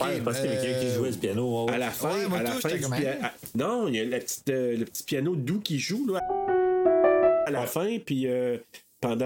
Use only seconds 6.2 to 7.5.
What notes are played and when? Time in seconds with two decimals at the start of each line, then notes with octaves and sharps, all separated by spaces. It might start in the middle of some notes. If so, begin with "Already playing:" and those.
Already playing: F#5
6.29 G4
6.48 F#4
6.85 E4
7.04 D5
7.23 E5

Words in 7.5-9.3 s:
à la Ouais. fin, puis euh, pendant.